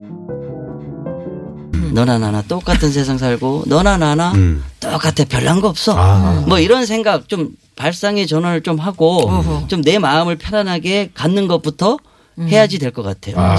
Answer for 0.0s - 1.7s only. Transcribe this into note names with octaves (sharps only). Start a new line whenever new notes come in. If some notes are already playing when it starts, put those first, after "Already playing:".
Already playing: G#2
F3
C#2 B4
C3 D#3
D2
C#3 E3
F2 C5
D3 F#3
D2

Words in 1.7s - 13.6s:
너나 나나 똑같은 세상 살고 너나 나나 음. 똑같아 별난 거 없어. 아. 뭐 이런 생각 좀 발상의 전환을 좀 하고. 좀 내 마음을 편안하게 갖는 것부터 해야지 될 것 같아요.